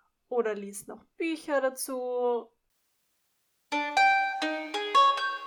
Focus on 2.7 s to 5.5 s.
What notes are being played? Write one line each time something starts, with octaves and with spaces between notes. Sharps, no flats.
D4
G5
D#4
G#4
C#5
G6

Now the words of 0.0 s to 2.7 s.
oder liest noch Bücher dazu